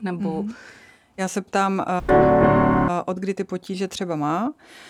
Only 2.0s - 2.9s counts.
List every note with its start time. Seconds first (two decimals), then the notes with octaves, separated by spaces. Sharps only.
2.09 A2 D3 F#3 C4 F#4
2.41 A2 F#3 C4 F#4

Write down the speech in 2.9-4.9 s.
od kdy ty potíže třeba má